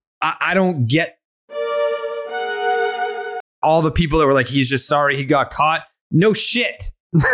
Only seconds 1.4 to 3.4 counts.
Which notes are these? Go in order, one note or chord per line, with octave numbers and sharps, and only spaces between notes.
A#4 D5
G#4 A#4 F#5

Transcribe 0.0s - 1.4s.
I, I don't get